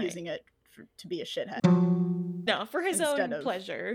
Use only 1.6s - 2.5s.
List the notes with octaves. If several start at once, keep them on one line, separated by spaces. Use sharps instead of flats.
F3 F#3